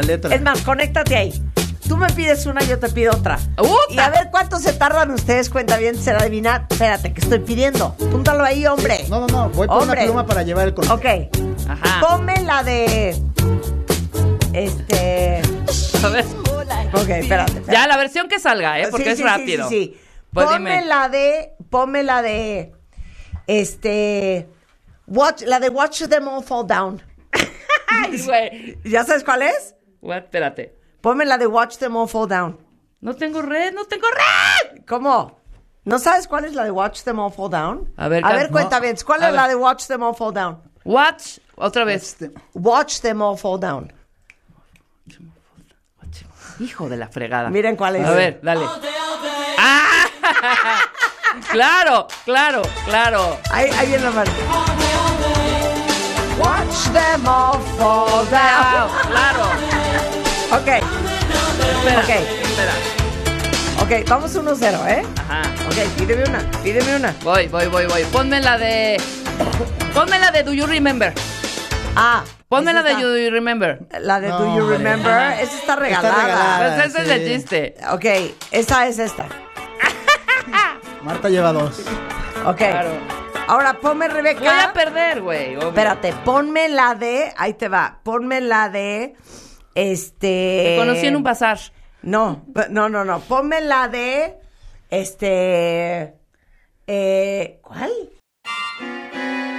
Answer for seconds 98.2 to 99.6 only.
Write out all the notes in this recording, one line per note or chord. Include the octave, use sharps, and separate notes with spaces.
A#5 C6 D6 E6 F6
B3 C#4 F4
C4 F#4 B4 C#5 D5 G#5